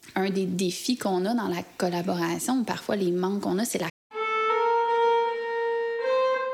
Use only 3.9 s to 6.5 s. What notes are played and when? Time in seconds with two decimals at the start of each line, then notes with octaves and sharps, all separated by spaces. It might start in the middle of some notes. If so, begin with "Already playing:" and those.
4.13 A4
4.50 A#4
4.87 A#4
5.26 A#4
6.01 C5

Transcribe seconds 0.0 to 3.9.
un des défis qu'on a dans la collaboration, parfois les manques qu'on a, c'est la